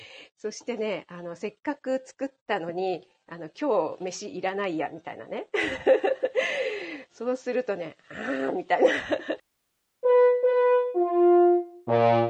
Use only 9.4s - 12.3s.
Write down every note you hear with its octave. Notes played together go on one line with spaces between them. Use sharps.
B4
B4
F4
A#2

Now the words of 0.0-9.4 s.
そしてね、あの、せっかく作ったのに、あの、今日飯いらないや、みたいなね。そうするとね、あー、みたいな。